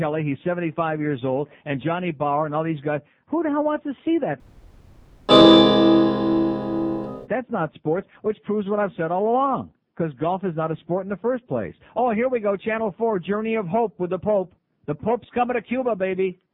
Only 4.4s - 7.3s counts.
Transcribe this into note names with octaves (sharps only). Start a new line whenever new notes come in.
C2 E3 G#3 D6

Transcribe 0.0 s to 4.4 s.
Kelly, he's 75 years old, and Johnny Bower and all these guys. Who the hell wants to see that?